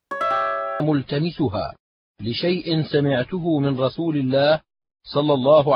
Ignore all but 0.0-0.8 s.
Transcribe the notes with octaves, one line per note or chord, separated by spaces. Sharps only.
C#5
E5
G4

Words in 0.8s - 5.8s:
ملتمسها لشيء سمعته من رسول الله صلى الله